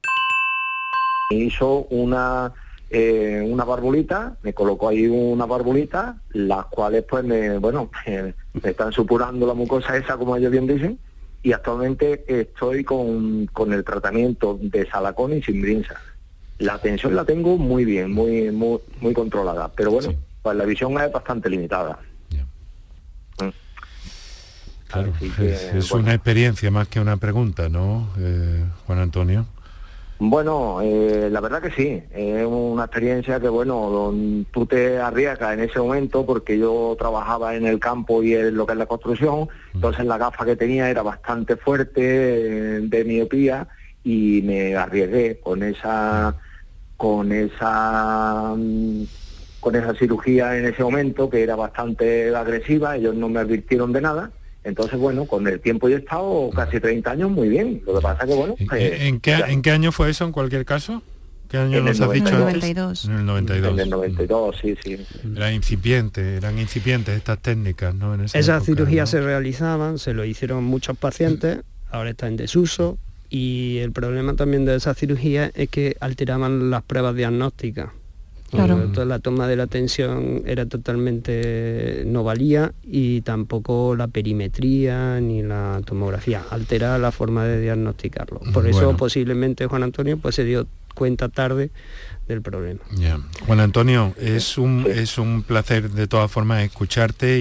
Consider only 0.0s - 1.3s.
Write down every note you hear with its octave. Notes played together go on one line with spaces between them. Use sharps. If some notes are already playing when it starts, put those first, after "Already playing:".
C6 G6 E7
F#7
E7
C6 G6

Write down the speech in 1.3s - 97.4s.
hizo una eh, una barbulita, me colocó ahí una barbulita, las cuales pues me, bueno, me, me están supurando la mucosa esa, como ellos bien dicen, y actualmente estoy con, con el tratamiento de salacón y simbrinza. La tensión la tengo muy bien, muy muy, muy controlada, pero bueno, pues la visión es bastante limitada. Claro, Así que, es, es bueno. una experiencia más que una pregunta, ¿no, eh, Juan Antonio? Bueno, eh, la verdad que sí, es una experiencia que, bueno, don- tú te arriesgas en ese momento porque yo trabajaba en el campo y en lo que es la construcción, entonces la gafa que tenía era bastante fuerte eh, de miopía y me arriesgué con esa con esa mm, con esa cirugía en ese momento que era bastante agresiva, ellos no me advirtieron de nada Entonces, bueno, con el tiempo yo he estado casi 30 años muy bien. Lo que pasa que, bueno... pues, ¿En qué, ¿En qué año fue eso en cualquier caso? ¿Qué año En nos el has dicho? 92. En el 92. En el 92, sí, sí. Era incipiente, eran incipientes estas técnicas, ¿no? En esa Esas época, cirugías ¿no? se realizaban, se lo hicieron muchos pacientes, ahora está en desuso y el problema también de esas cirugías es que alteraban las pruebas diagnósticas. Claro. Entonces la toma de la tensión era totalmente no valía y tampoco la perimetría ni la tomografía altera la forma de diagnosticarlo. Por eso posiblemente Juan Antonio pues se dio cuenta tarde del problema. Juan Antonio, es un, es un placer de todas formas escucharte